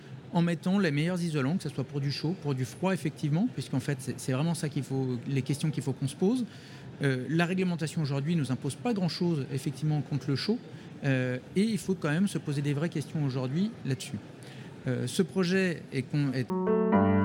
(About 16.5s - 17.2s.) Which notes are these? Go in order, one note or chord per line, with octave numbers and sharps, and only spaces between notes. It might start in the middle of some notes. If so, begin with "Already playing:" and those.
Already playing: F#3
A3
G2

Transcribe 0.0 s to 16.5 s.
en mettant les meilleurs isolants, que ce soit pour du chaud, pour du froid, effectivement, puisqu'en fait, c'est- vraiment ça qu'il faut, les questions qu'il faut qu'on se pose. Euh, la réglementation aujourd'hui nous impose pas grand-chose, effectivement, contre le chaud, euh, et il faut quand même se poser des vraies questions aujourd'hui là-dessus. Euh, ce projet est,